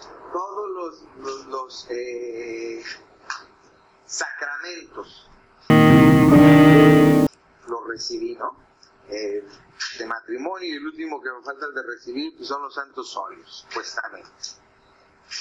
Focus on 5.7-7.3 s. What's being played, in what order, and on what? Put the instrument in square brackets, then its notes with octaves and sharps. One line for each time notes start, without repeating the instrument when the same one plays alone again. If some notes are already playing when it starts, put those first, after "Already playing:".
Already playing: [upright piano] A#2 C4 [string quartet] D#3
[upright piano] C2
[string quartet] D#3 [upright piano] D4
[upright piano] A4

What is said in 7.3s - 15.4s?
los recibí, ¿no? Eh, de matrimonio y el último que me falta de recibir pues son los santos óleos, supuestamente.